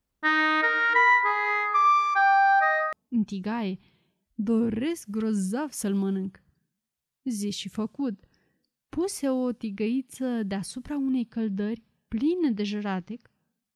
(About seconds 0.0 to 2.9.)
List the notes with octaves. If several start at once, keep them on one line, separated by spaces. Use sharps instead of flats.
D#4
A#4
B5
G#4
D6
G5
D#5